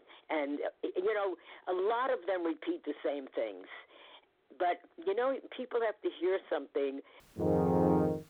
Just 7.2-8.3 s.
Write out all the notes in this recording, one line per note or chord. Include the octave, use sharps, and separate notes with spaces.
F2 G#2 D#3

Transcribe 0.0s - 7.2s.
and you know a lot of them repeat the same things but you know people have to hear something